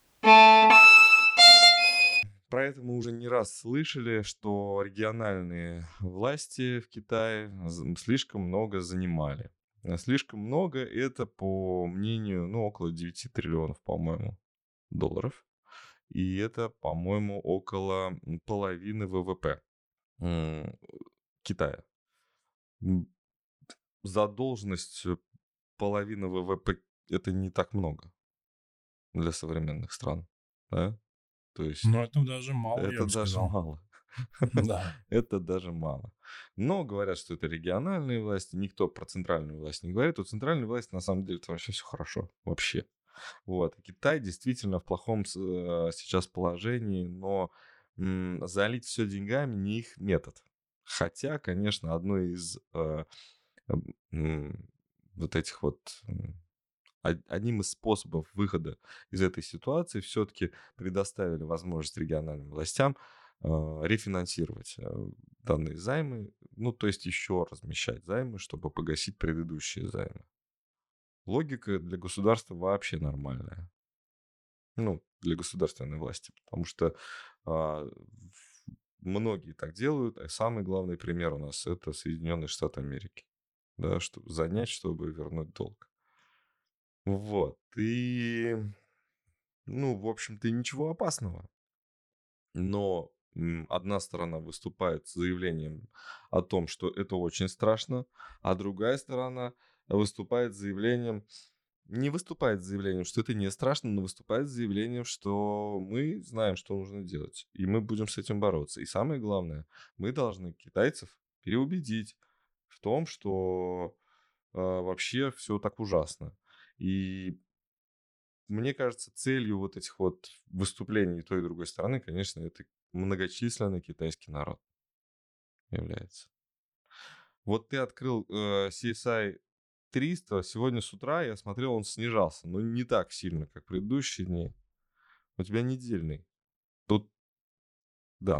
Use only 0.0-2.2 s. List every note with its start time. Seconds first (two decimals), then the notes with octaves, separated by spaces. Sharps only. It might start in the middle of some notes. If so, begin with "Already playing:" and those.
0.24 A3
0.72 E6
1.38 F5
1.79 D#7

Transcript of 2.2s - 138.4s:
это мы уже не раз слышали, что региональные власти в Китае слишком много занимали. А слишком много это, по мнению, ну, около 9 триллионов, по-моему, долларов и это, по-моему, около половины ВВП Китая. Задолженность половины ВВП это не так много для современных стран, да? То есть... Ну, это даже мало, Это даже сказал. мало. Да. это даже мало. Но говорят, что это региональные власти. Никто про центральную власть не говорит. У центральной власти на самом деле вообще все хорошо. Вообще. Вот. Китай действительно в плохом э, сейчас положении, но залить все деньгами не их метод. Хотя, конечно, одно из э, вот этих вот одним из способов выхода из этой ситуации все-таки предоставили возможность региональным властям э, рефинансировать э, данные займы, ну, то есть еще размещать займы, чтобы погасить предыдущие займы. Логика для государства вообще нормальная. Ну, для государственной власти, потому что а, многие так делают, а самый главный пример у нас это Соединенные Штаты Америки, да, чтобы занять, чтобы вернуть долг. Вот, и, ну, в общем-то, ничего опасного. Но одна сторона выступает с заявлением о том, что это очень страшно, а другая сторона выступает с заявлением, не выступает с заявлением, что это не страшно, но выступает с заявлением, что мы знаем, что нужно делать, и мы будем с этим бороться. И самое главное, мы должны китайцев переубедить в том, что э, вообще все так ужасно. И мне кажется, целью вот этих вот выступлений той и другой стороны, конечно, это многочисленный китайский народ является. Вот ты открыл э, CSI 300, сегодня с утра я смотрел, он снижался, но не так сильно, как предыдущие дни. У тебя недельный. Тут, да,